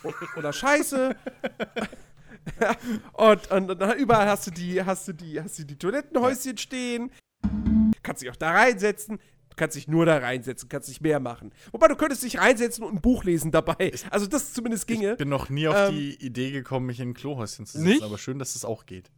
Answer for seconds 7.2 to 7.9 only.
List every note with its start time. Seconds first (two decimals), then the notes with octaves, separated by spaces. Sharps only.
7.44 G#3
7.66 A3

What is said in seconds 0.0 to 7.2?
oder Scheiße. und, und, und überall hast du die, hast du die, hast du die Toilettenhäuschen stehen,